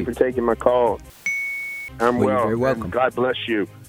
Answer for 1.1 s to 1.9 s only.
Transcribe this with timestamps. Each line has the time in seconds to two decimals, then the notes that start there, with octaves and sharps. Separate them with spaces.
1.26 C#7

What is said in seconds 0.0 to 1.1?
you? for taking my call.